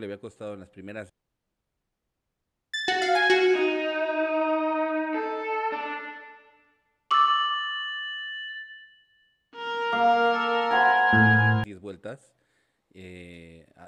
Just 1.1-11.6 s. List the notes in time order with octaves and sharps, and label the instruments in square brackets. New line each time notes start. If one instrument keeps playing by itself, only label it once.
[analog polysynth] A6
F#4
F5
G#5
F#4
[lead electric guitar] D#4
A4
D4
[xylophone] C#6 D6 E6 [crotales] A6 F#7
[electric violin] A#4
[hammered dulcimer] A#3 [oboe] F5
[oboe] A4
[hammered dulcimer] C5 F#5 B5 [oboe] G#5
[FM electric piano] A2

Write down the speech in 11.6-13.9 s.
10 vueltas, eh,